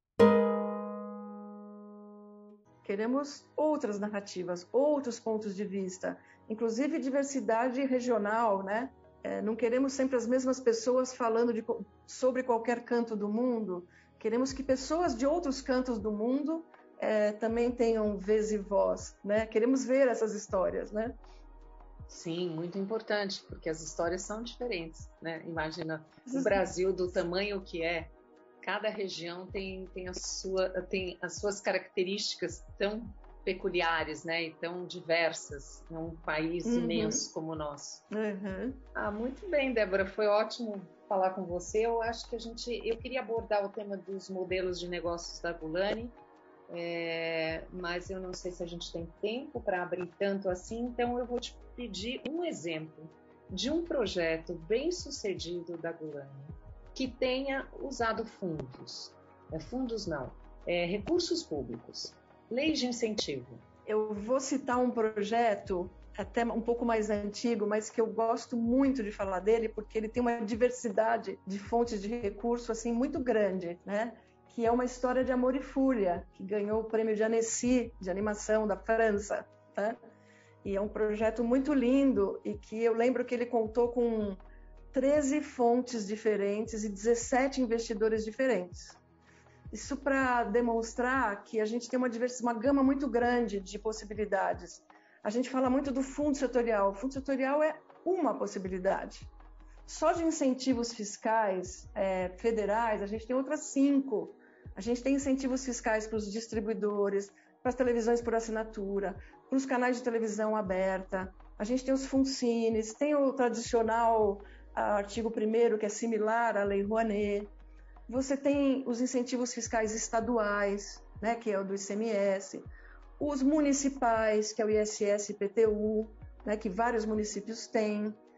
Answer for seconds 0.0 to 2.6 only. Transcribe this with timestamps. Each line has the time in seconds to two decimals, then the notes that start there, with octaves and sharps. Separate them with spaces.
0.19 G#3 A#4 B4 D#5